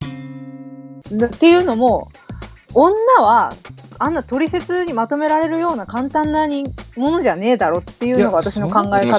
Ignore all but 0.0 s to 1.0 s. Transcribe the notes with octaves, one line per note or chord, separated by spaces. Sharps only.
C#3 C4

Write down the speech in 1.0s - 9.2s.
だっていうのも、女は、あんな取説にまとめられるような簡単なにものじゃねえだろっていうのが私の考えうん方。